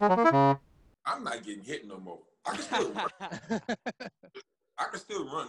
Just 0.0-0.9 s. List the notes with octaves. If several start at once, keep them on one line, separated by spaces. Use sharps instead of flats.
G#3
F#3
A#3
E4
C#3